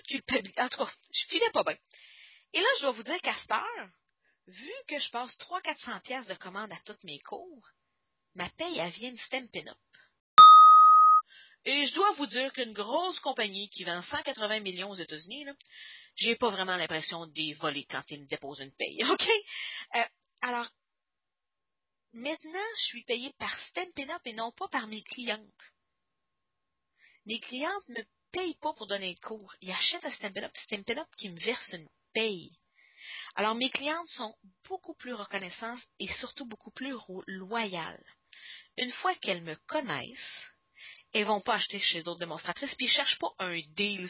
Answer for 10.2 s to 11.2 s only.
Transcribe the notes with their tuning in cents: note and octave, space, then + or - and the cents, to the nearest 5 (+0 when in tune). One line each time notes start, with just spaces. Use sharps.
D#6 +15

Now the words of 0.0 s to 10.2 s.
de culpabilité. En tout cas, je filais pas bien. Et là, je dois vous dire qu'à cette heure, vu que je passe 300-400 pièces de commande à tous mes cours, ma paye, elle vient de Stampin' Up.